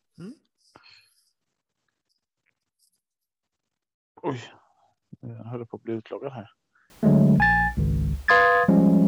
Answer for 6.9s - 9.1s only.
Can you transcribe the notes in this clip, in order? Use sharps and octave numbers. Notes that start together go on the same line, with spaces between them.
D3 F#3 G#3 A3
A#1 G#5 A6
G#1 C#2
B4 F5 C6 D#6 G#6 A6
F3 G3 G#3 C#4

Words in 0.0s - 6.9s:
Mm. Oj, jag höll på att bli utloggad här.